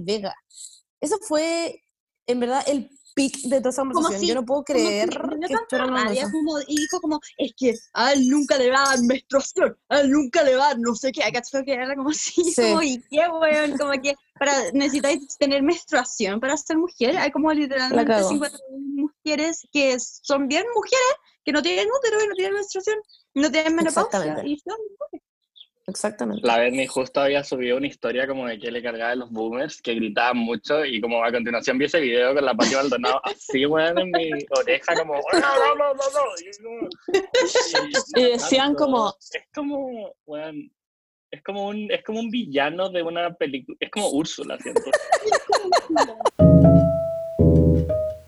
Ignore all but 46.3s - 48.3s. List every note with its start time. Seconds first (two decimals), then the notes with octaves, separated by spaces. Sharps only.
46.39 F2 C#3 E3 D#5
46.64 E5
47.39 E2 C3 D#3
47.89 D#5